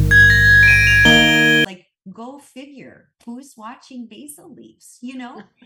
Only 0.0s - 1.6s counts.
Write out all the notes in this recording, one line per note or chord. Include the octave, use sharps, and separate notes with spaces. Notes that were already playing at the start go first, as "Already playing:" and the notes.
Already playing: A#1 G#2 D#3
G#6
A#6
D7
D#7
F7
D#3 A#3 D#4 G7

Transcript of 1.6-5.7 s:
Like go figure who's watching basil leaves you know?